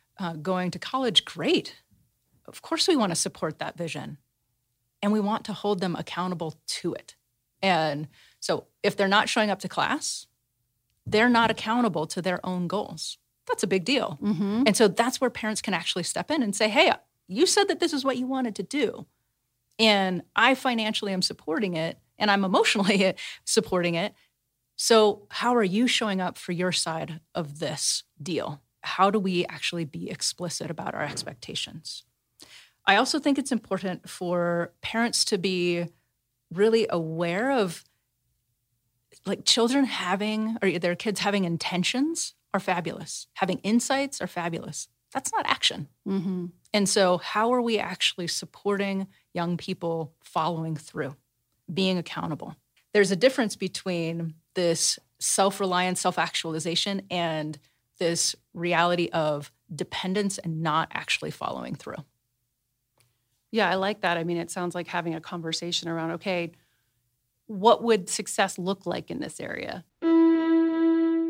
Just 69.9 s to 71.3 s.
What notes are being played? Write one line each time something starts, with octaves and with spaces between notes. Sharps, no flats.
E4
E4
E4